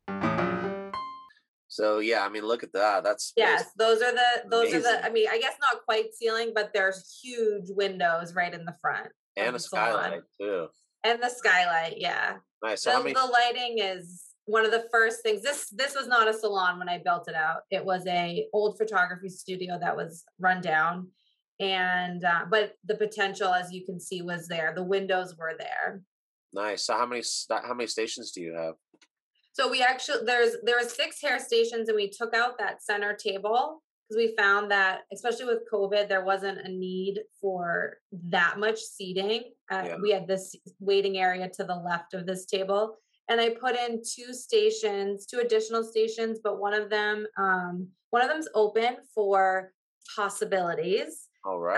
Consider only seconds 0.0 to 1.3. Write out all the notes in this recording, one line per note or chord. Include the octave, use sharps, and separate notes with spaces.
G2
E2 A2 D#6
A#1 F#2 A#2
G3
C6